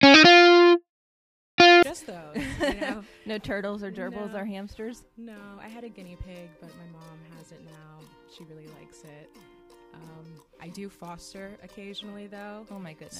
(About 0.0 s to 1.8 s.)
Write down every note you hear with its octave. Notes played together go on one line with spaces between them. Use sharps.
C#4
D#4
F4
F4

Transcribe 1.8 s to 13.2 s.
Just those. You know? no turtles or gerbils No. or hamsters? no, I had a guinea pig, but my mom has it now. She really likes it. Um, I do foster occasionally though. Oh my goodness.